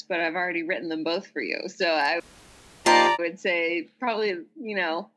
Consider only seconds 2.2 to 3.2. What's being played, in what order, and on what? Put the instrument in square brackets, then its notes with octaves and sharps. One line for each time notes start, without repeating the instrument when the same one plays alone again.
[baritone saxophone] F3 [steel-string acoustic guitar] A#3 D#4 G4 [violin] D5 A#5